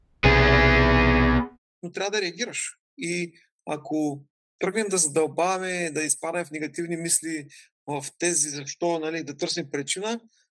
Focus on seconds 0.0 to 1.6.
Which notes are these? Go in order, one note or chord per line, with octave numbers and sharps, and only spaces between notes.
B1 C3 B3 G#4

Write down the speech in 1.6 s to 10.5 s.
но трябва да реагираш. И ако тръгнем да задълбаваме, да изпадаме в негативни мисли в тези, защо нали, да търсим причина,